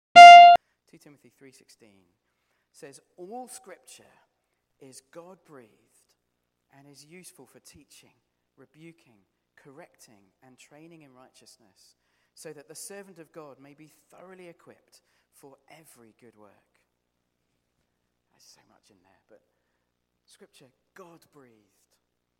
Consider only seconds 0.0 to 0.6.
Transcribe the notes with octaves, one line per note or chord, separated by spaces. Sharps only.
F5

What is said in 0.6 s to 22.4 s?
2 Timothy 3.16 says, All scripture is God-breathed and is useful for teaching, rebuking, correcting, and training in righteousness, so that the servant of God may be thoroughly equipped for every good work. There's so much in there, but Scripture, God breathed.